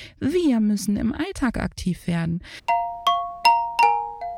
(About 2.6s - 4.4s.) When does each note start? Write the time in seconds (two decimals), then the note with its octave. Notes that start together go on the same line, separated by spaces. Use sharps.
2.68 F5 A#5
3.07 F5 C#6
3.45 F5 A#5
3.79 A#5
3.83 A#4 G#5
4.21 F5